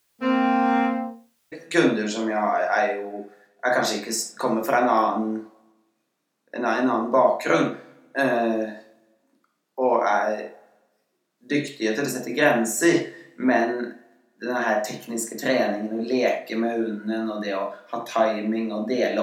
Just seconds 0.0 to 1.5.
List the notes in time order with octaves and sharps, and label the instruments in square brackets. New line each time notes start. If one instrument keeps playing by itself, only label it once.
[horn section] A#3 C4